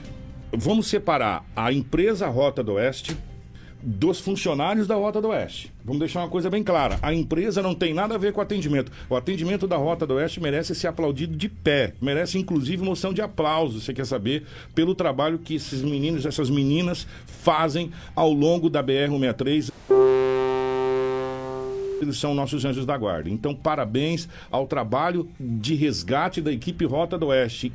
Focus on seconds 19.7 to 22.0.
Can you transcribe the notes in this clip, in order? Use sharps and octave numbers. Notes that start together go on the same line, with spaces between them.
C3 G4